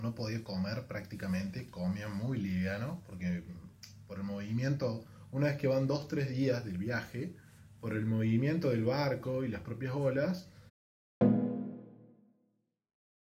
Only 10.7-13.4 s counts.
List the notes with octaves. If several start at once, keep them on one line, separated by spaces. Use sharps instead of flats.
A#2 D#3 F3 G#3 B3